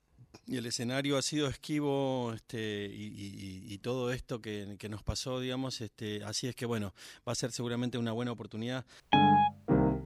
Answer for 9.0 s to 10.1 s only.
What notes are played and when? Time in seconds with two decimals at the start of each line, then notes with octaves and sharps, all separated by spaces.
9.13 G2 D3 G#3 G#5
9.68 C2 C3 D#3 A#3